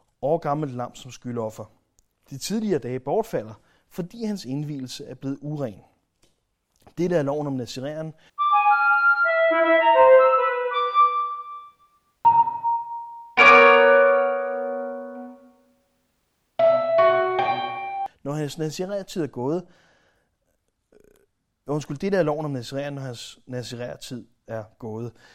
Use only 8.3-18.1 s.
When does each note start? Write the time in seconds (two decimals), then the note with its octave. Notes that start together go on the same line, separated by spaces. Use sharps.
8.37 D6
8.52 G#5
8.69 F6
9.24 E5
9.50 E4
9.63 E5
9.79 A#5
9.93 C5
10.18 E6
10.35 B4
10.71 D6
12.25 A#5
13.37 B3 A#4 C#5 D6
16.59 E5
16.98 F#4
17.39 G5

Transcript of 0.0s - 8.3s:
årgammelt lam som skyldoffer. De tidligere dage bortfalder, fordi hans indvielse er blevet uren. Det der er loven om naziræren.